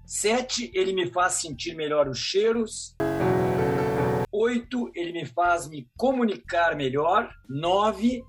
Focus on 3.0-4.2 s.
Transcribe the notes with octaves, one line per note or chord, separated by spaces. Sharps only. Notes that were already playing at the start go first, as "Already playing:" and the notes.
Already playing: F#1 E4 G#4
E2 B2 F#3
F#1 A4
A4
E2 B2 F#3 A4